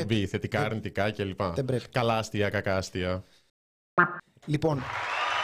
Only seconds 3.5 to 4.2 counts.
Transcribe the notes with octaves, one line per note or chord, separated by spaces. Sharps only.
F3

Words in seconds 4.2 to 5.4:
Λοιπόν,